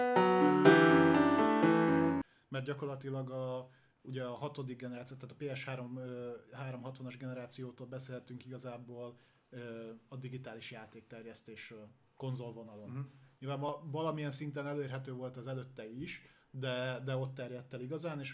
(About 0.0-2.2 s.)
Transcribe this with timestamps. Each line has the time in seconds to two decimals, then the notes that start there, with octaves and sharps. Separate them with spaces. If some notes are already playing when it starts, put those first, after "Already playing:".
Already playing: B3
0.16 F#3
0.41 D3
0.65 E3 E4 G4
0.89 F#2
1.14 D4
1.38 A3
1.63 E3
1.88 F#2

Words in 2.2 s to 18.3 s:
mert gyakorlatilag a, ugye a hatodik generáció, tehát a PS3 360-as generációtól beszélhetünk igazából a digitális játékterjesztésről konzolvonalon. Uh-huh. Nyilván valamilyen szinten elérhető volt az előtte is, de, de ott terjedt el igazán, és